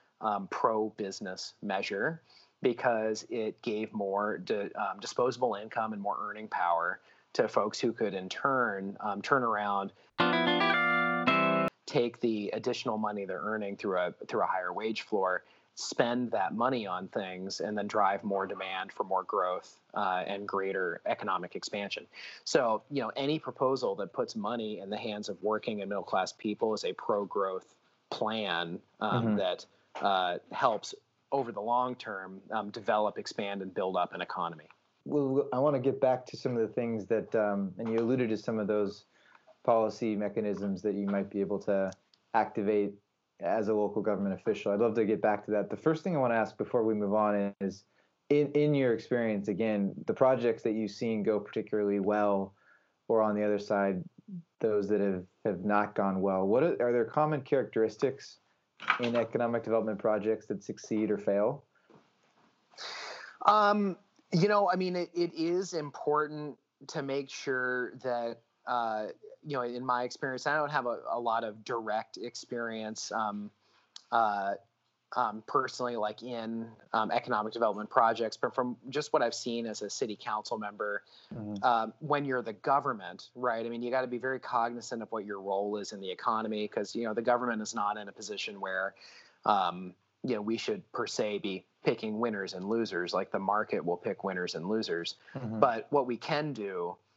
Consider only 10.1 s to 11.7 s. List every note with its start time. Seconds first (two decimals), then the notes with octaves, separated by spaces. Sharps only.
10.20 F3 B3 D4 F4
10.33 E4
10.47 D4 F4
10.60 E4 G4
10.70 G5
10.74 D5 F5
11.27 E3 G3 C4 C5 E5